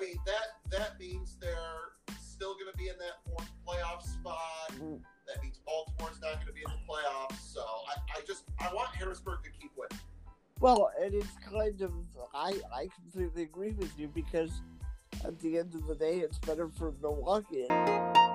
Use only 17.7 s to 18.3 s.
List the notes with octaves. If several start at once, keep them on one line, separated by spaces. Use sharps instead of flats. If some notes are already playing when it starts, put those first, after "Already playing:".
Already playing: F2 F3 A#3 D#4
G#4
A#5